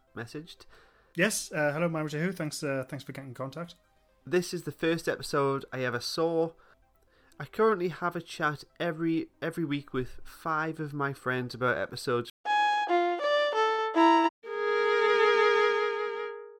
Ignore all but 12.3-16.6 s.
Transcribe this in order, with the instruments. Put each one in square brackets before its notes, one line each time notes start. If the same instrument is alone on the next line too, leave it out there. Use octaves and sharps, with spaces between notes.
[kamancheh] G#5
F4
D5
A4
E4 A#5
[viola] G#4 A#4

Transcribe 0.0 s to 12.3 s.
messaged. Yes, uh, hello, Myra Who. Thanks, uh, thanks for getting in contact. This is the first episode I ever saw. I currently have a chat every every week with five of my friends about episodes